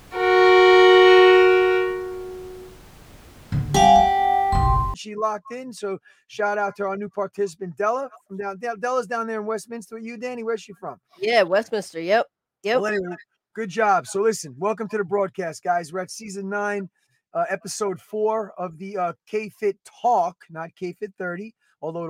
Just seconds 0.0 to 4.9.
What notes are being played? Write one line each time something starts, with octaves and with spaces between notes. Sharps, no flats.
F#4 A#4
D3 B3
G3 C4 G4 F5 F#5 G#5
B3 F#5
F#1 B1 C6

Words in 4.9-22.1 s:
She locked in. So shout out to our new participant, Della. From down, Della's down there in Westminster you, Dani. Where's she from? Yeah, Westminster. Yep. Yep. Well, anyway, good job. So listen, welcome to the broadcast, guys. We're at season nine, uh, episode four of the uh, K Fit Talk, not K Fit 30, although it